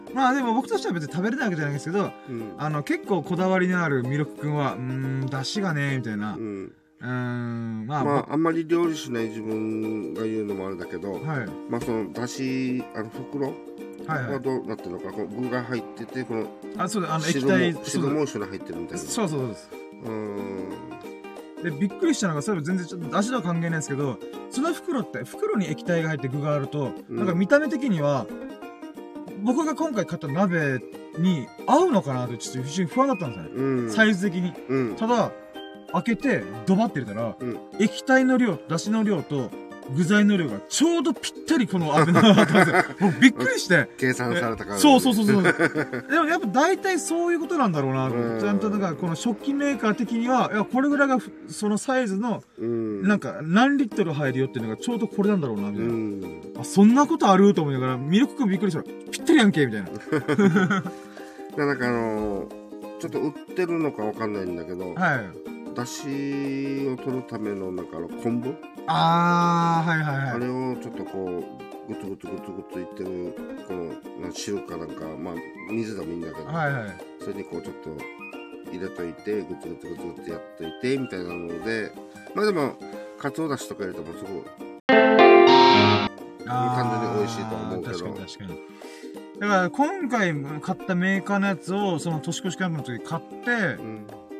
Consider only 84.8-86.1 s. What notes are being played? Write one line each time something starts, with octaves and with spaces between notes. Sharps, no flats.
A3 C4
F4 G4
C4 A#5
G#2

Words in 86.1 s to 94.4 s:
単純に美味しいとは思うけど確かに確かに。だから今回買ったメーカーのやつを、その年越しキャンプの時買ってう、ん